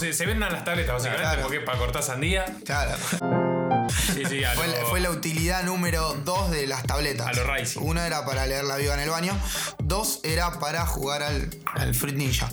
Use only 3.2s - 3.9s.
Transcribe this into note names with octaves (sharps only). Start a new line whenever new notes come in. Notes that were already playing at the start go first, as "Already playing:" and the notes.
Already playing: C3 F3 G#3 F5
C3 F3 G#3
A#2 G5